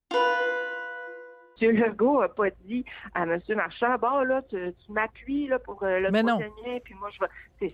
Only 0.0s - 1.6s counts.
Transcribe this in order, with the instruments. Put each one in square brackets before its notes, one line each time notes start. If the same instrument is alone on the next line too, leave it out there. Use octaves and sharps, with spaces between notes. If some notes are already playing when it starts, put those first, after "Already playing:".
[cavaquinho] F4 B4